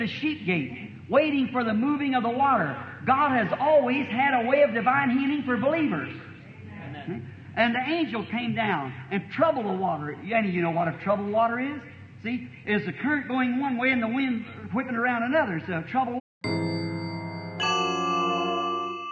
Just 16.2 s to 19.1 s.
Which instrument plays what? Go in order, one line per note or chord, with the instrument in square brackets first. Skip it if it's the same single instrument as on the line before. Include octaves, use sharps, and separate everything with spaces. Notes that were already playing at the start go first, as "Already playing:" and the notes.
[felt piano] G#2 C3 E3 [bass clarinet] F3 [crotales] C7
[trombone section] F#2 F4 [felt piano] F#5 A5 G#6 [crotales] D6 E7 F#7